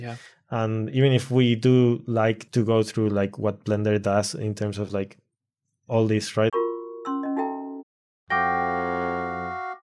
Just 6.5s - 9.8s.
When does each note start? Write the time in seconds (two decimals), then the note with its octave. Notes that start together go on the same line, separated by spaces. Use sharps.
6.53 F4 F#4 A#4 B5 C#6
7.05 C#4 C6 E6
7.23 C#4 D#5
7.36 D#4 F#4 A4 E5 G5 A#5
8.30 F2 F#4 F5 G5 D6 A#6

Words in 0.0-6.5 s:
Yeah. And even if we do like to go through like what blender does in terms of like all this right?